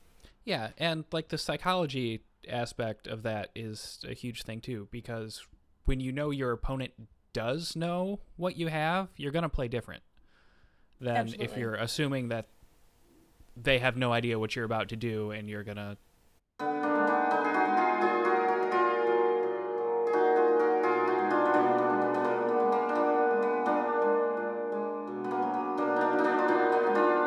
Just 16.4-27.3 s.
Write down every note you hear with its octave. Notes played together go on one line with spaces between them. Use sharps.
D3 B3
A#3 D4
G#3
B3 D#4
D3 B3 D#4
G#4
D#4 F#4
G#3
F4 G#4
A#2 F4 G#4
F#4 A#4
F#3
F#4 A#4
A#4
A#2 F4 G#4
F#3
A#2
F#3
G#4
A#2 D#4 F#4
F4 G#4
F#3
F#4 A#4
B2 F4 G#4
D#4 F#4
G#3
D4 F4
B3
B2 A#3 D4
B3
G#3
B3
B3
A#2 A#3
B3
G#3
A#3
D4
A#2 B3
G#3
B3
A#2 A#3 D4
G#3
A#2
G#3
B2
B3
A#3
F#3
B3
B2 A#3 D4
A#3 D4 D#4
F#3
D#4
A#3 D4
F4
A#2 B3 D#4
B3 D#4
F3 G#3
D4 F4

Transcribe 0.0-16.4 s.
Yeah, and like the psychology aspect of that is a huge thing too, because when you know your opponent does know what you have, you're gonna play different than if you're assuming that they have no idea what you're about to do and you're gonna